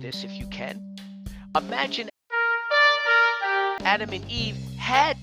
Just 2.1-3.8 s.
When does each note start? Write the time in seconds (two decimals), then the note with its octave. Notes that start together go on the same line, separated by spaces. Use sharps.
2.30 A#4
2.69 D5
3.05 A#4
3.41 G4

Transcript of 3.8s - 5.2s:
Adam and Eve had